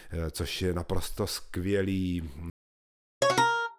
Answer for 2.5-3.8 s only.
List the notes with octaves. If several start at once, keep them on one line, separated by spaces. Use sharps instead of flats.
C#5
F#4
A#4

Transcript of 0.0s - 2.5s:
což je naprosto skvělý